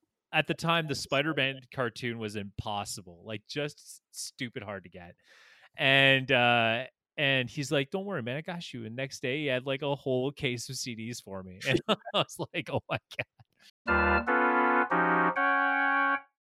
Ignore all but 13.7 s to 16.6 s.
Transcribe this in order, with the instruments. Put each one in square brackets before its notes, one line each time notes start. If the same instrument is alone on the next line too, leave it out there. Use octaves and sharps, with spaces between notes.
[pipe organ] D#2 G3 F4 B4 A5 F6
B3 C#4 F4 A4 B4
F3 C#4 D#4 F#4 G4
C#4 C#5 F#5 G5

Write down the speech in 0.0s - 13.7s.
at the time, the Spider-Man cartoon was impossible, like just stupid hard to get, and uh and he's like, "Don't worry, man, I got you." And next day, he had like a whole case of CDs for me, and I was like, "Oh my god!"